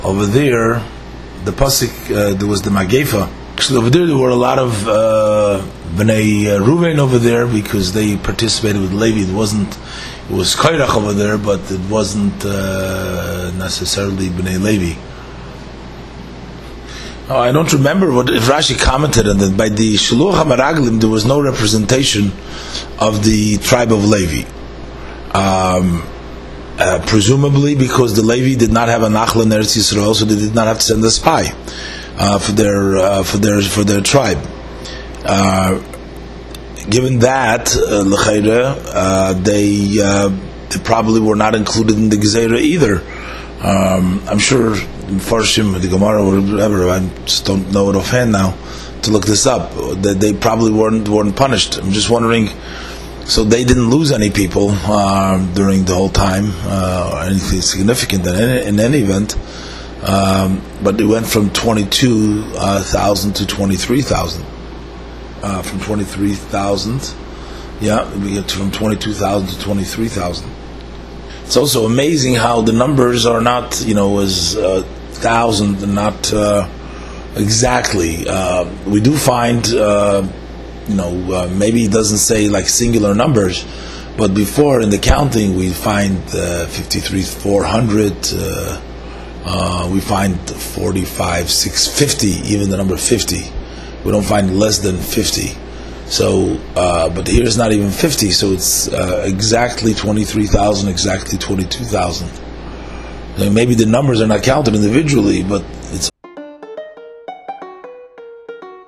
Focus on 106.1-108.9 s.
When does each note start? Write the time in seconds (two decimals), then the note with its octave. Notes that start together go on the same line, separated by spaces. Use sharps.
106.24 F4
106.37 D4
106.63 A4
106.77 D#5
106.97 A#4
107.28 F#5
107.48 G5
107.62 F#4
107.84 B4
108.18 A#4
108.49 A#4
108.62 F#4